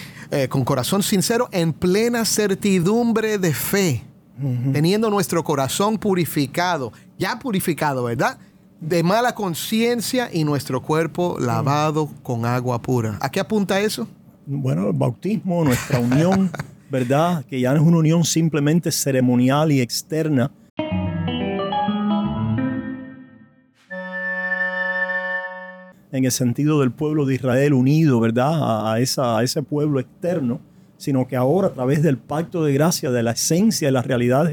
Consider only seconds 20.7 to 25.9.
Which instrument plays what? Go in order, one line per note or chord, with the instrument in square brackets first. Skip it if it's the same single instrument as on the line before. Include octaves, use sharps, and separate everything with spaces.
[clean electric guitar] D#4
F#2
E3
B3
G3
D5
G#5
G#3
E4
D2
A2
C4
[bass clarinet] F#3 [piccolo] A6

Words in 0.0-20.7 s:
Eh, con corazón sincero en plena certidumbre de fe, teniendo nuestro corazón purificado, ya purificado, ¿verdad? De mala conciencia y nuestro cuerpo lavado con agua pura. ¿A qué apunta eso? Bueno, el bautismo, nuestra unión, ¿verdad? Que ya no es una unión simplemente ceremonial y externa